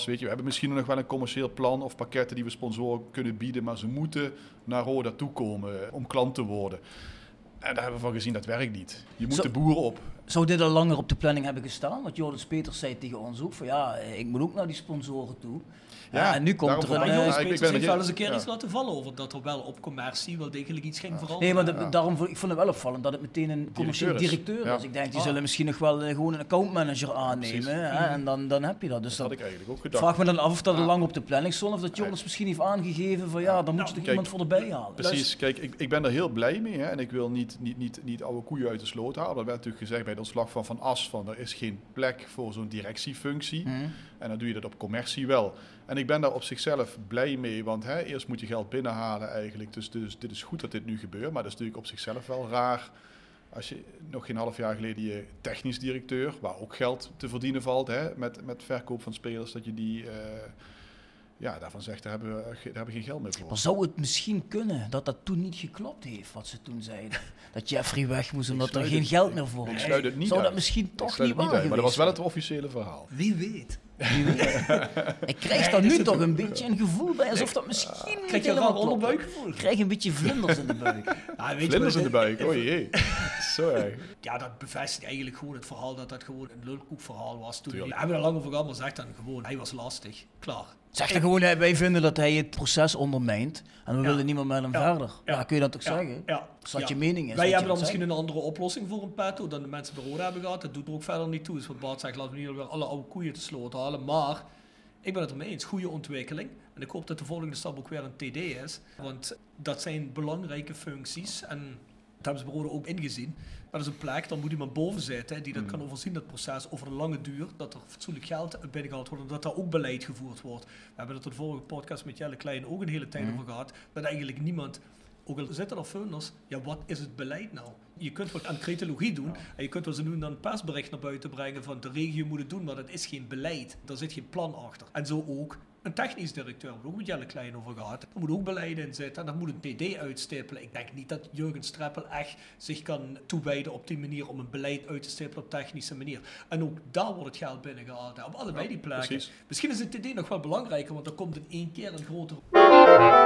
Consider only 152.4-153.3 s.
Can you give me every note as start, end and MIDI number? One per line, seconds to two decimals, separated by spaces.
152.54 152.67 55
152.54 152.67 57
152.54 152.67 60
152.54 152.67 65
152.54 152.67 66
152.54 152.67 68
152.69 152.84 60
152.69 152.84 62
152.69 152.84 65
152.85 152.95 53
152.85 152.95 63
152.85 152.95 65
152.85 152.95 69
152.85 152.95 70
152.85 152.95 72
152.98 153.07 41
152.98 153.07 46
153.10 153.24 57
153.10 153.24 59
153.10 153.24 67
153.10 153.24 69